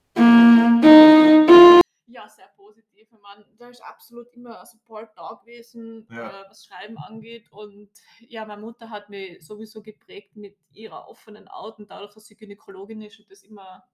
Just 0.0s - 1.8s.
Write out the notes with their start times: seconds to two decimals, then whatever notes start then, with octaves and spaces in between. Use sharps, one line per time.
0.17 A#3
0.83 D#4
1.49 F4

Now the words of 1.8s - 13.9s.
Ja, sehr positiv. Ich meine, da ist absolut immer ein Support da gewesen, Ja. äh, was Schreiben angeht. Und ja, meine Mutter hat mich sowieso geprägt mit ihrer offenen Art und dadurch, dass sie Gynäkologin ist und das immer